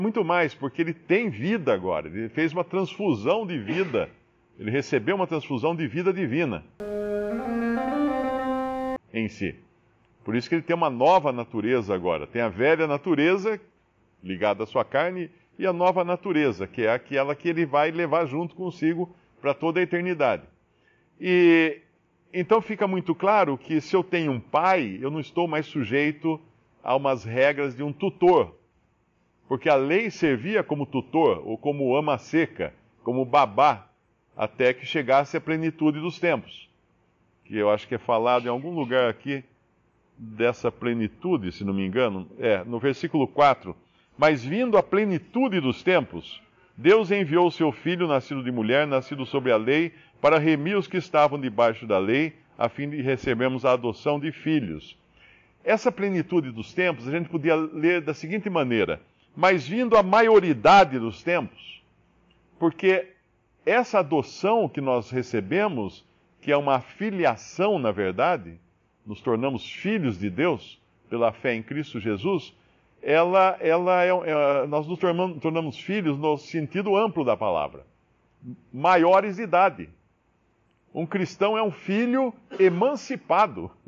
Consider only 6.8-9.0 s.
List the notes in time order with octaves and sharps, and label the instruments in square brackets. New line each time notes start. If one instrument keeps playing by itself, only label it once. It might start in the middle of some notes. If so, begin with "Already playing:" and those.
Already playing: [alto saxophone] G#3
A#3
C4
A#3
A#3
C4
C4
D4
C4
C4
C4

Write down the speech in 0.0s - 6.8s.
muito mais, porque ele tem vida agora. Ele fez uma transfusão de vida. Ele recebeu uma transfusão de vida divina